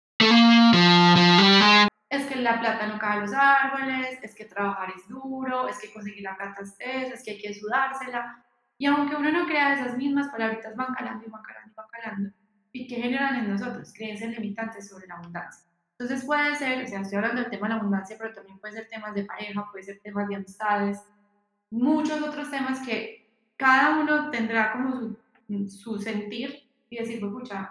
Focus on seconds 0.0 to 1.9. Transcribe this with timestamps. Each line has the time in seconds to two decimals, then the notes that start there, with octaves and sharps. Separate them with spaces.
0.21 A3
0.31 A#3
0.73 F3
1.16 F3
1.38 G3
1.60 G#3